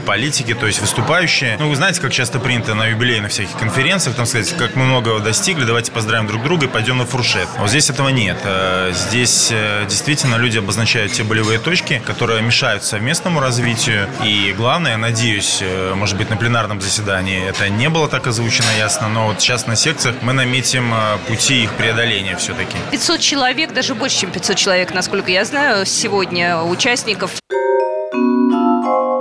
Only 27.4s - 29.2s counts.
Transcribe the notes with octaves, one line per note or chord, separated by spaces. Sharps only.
F#4 G4 C5 C#5 A#5
D#5
B3 C#4 F#4
B3 D4 F4 F5 A5 E6
C5 D#5 F#5 G#5 C6 C#6